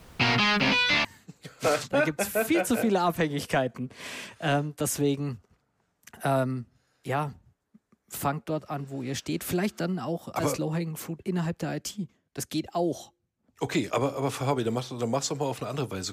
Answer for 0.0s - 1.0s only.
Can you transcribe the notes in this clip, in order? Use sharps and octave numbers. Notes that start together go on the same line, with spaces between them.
B2 A#3
G#3
C#2 C3
B4
D2 D4